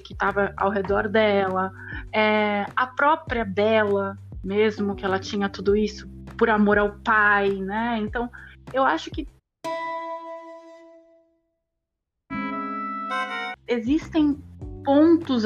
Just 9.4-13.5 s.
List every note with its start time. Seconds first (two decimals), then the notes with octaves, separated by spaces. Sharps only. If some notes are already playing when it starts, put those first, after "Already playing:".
9.64 E4
12.31 G#3 C4 C#4 E4
12.52 E5
13.11 C5 F#5
13.30 A#4 F#5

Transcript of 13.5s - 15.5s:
existem pontos